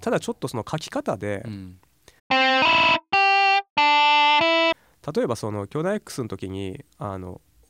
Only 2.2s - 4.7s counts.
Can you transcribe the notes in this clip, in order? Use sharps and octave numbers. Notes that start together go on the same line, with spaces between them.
C4
D#4 E4
G4
D4
E4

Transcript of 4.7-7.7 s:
例えばその兄弟 X の時にあの